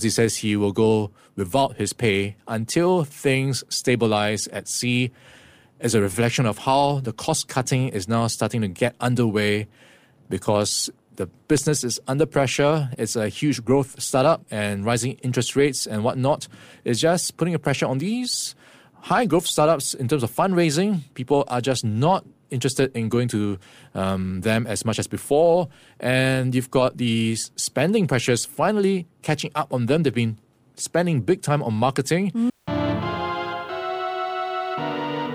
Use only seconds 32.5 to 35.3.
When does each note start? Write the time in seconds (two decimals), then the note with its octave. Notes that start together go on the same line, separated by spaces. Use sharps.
32.68 F2 A2 D3 D4 E4
33.02 F4 G#4 C5
33.69 F#4 E5
34.77 D3 B3 A#4